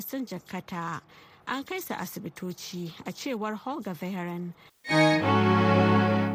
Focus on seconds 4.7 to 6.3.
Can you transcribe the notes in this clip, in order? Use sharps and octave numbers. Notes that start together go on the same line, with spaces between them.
D#3 D#4 G#5 A#6 C#7
G#2 F3 F#3 C#4 F#4 A4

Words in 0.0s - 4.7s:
sun jakkata. an kai su asibitoci a cewar holga Veheren